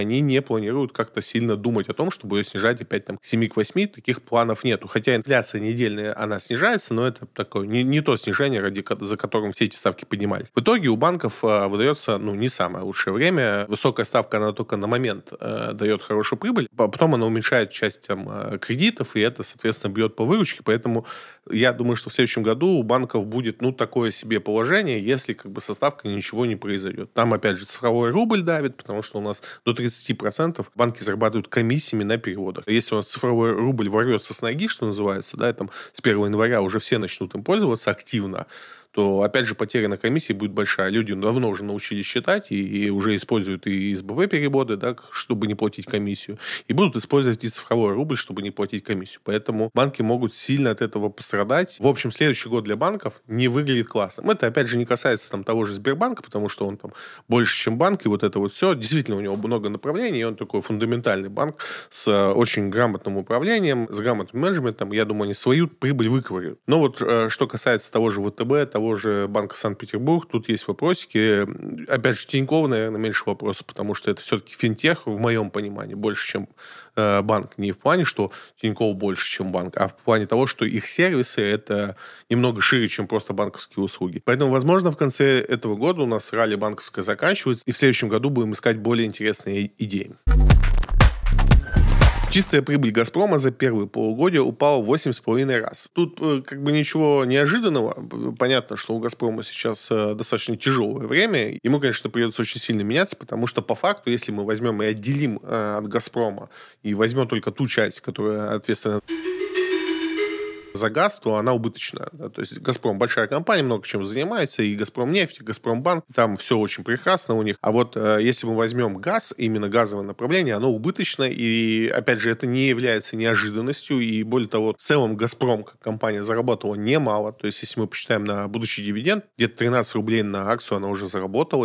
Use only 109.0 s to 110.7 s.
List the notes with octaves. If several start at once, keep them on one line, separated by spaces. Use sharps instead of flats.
E4
F#4
G#4
F#4
E4
E4
E4
G#4